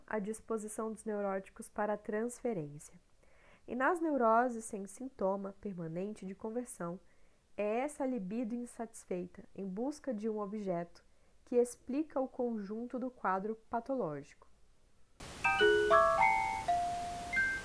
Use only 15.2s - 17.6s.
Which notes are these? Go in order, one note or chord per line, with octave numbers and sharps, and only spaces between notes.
G5 A#5 D#6 G6 D7 E7
F4 G#4 F#6 F#7
E5 C#6 D6 E6 G#6
G5 A5 A#5 C7 C#7
F5
G6 C7